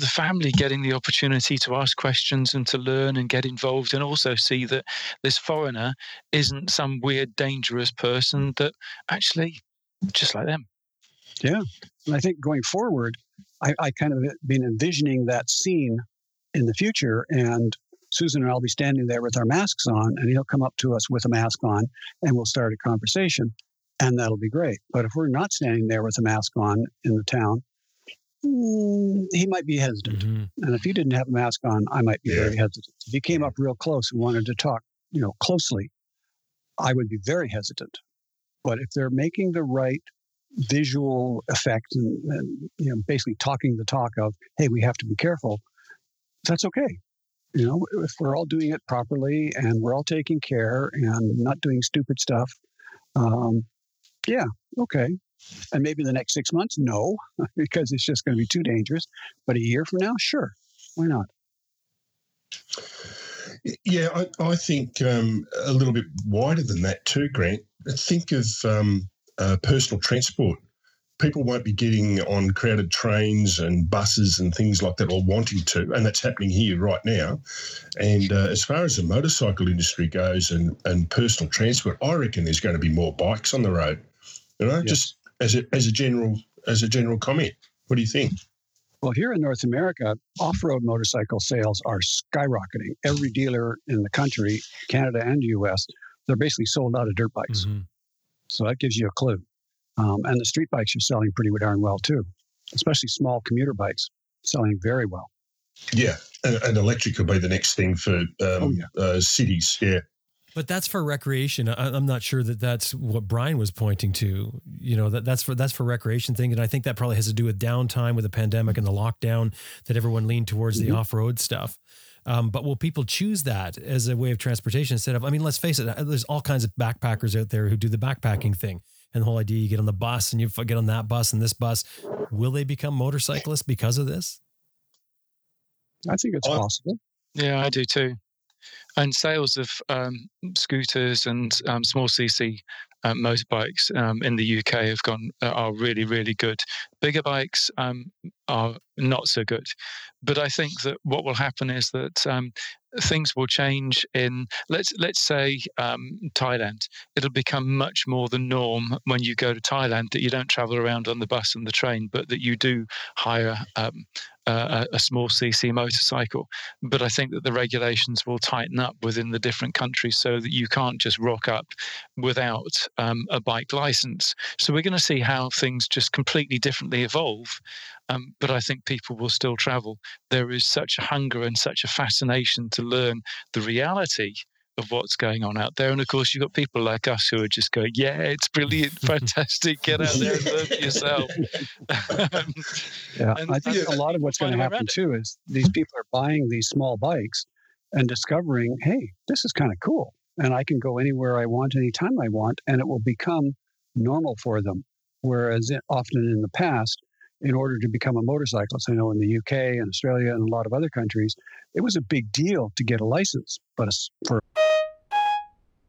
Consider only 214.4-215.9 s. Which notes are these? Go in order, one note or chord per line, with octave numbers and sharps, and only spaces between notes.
D#5
G#5